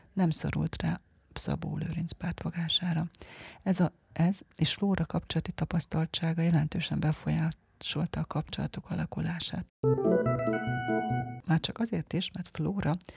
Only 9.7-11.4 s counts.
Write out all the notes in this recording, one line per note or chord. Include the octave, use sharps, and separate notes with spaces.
C3 A4
G4
F#3 A3 E4
B4
B2 E5
E5
A3 E4
F#5
B2
A3 E4
B2